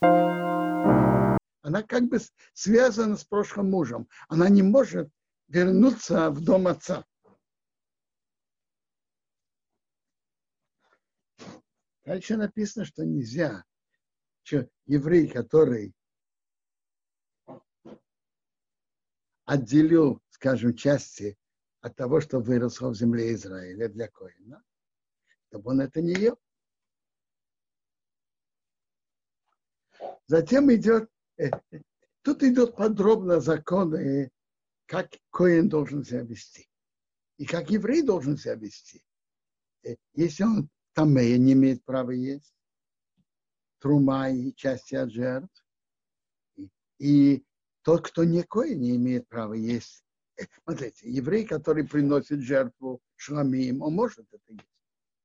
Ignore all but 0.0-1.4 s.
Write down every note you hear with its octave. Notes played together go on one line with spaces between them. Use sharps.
F3 D#4 C5 F5
C2 A#2 G3 D#4